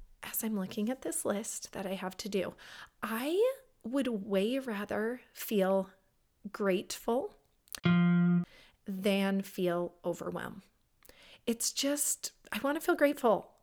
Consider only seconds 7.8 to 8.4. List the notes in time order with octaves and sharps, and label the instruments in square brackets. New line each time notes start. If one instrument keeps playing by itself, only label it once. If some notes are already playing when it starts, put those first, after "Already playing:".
[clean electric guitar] F3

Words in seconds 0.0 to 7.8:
as I'm looking at this list that I have to do, I would way rather feel grateful